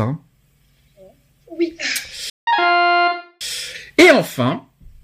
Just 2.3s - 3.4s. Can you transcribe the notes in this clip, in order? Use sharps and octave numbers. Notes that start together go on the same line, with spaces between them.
A#5
G#5
F4